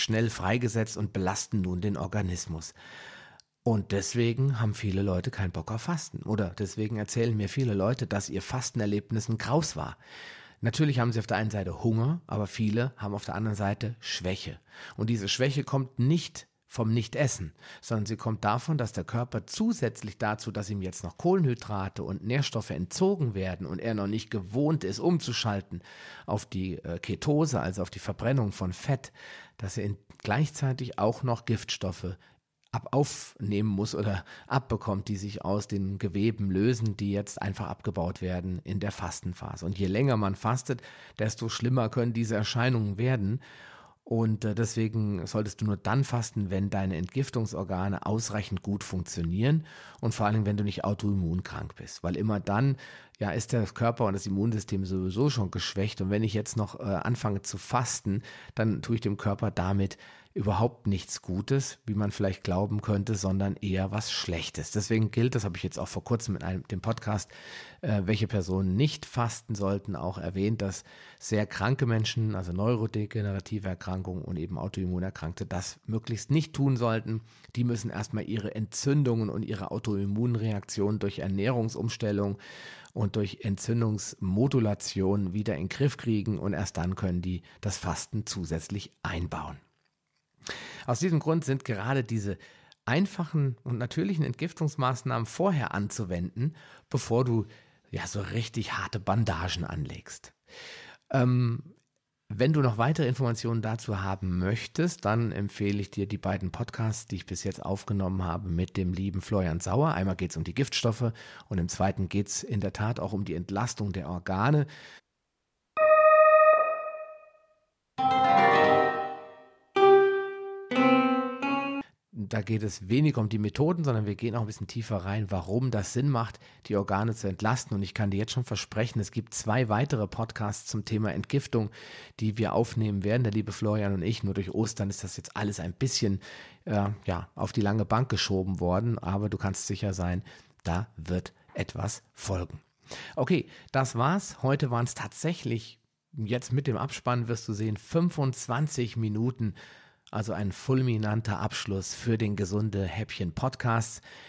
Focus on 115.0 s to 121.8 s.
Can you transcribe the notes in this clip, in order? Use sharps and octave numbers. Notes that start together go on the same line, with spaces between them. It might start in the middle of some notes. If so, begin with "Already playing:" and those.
D#5
C4
C5
G3 F4
F#4 G4 A#4 D5
D#4 D#5 E5
C4
G4
B3 C4
C#4